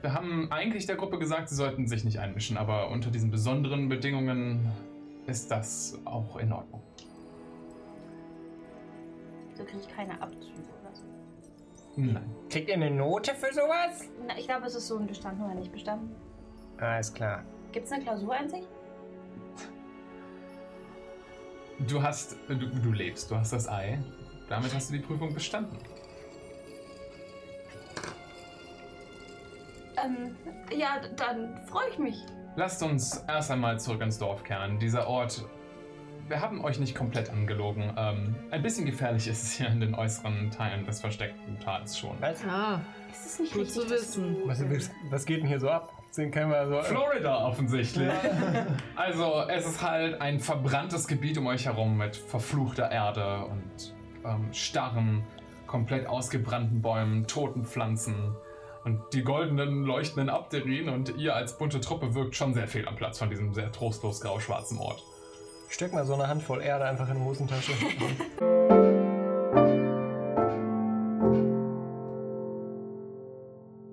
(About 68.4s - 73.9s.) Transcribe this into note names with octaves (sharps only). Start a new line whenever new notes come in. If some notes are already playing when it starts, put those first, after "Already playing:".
Already playing: F3 A3 C4
G3 C4 F4 A4
C3 A3 D4 F4 D5
A2 A3 F4 A4
C3 F3 A3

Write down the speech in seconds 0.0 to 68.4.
Wir haben eigentlich der Gruppe gesagt, sie sollten sich nicht einmischen, aber unter diesen besonderen Bedingungen ist das auch in Ordnung. So kriege ich keine Abzüge oder so. Nein. Kriegt ihr eine Note für sowas? Na, ich glaube, es ist so ein Bestanden oder nicht bestanden. Alles klar. Gibt es eine Klausureinsicht? Du hast, du, du lebst, du hast das Ei. Damit hast du die Prüfung bestanden. Ähm, ja, dann freue ich mich. Lasst uns erst einmal zurück ins Dorf kehren. Dieser Ort, wir haben euch nicht komplett angelogen. Ähm, ein bisschen gefährlich ist es hier in den äußeren Teilen des versteckten Tals schon. Was? Ah, Ist es nicht gut richtig, zu wissen. Was, was, geht denn hier so ab? Den kennen wir so. Florida offensichtlich. Also es ist halt ein verbranntes Gebiet um euch herum mit verfluchter Erde und ähm, starren, komplett ausgebrannten Bäumen, toten Pflanzen und die goldenen, leuchtenden Abderien und ihr als bunte Truppe wirkt schon sehr fehl am Platz von diesem sehr trostlos grau-schwarzen Ort. Steck mal so eine Handvoll Erde einfach in die Hosentasche.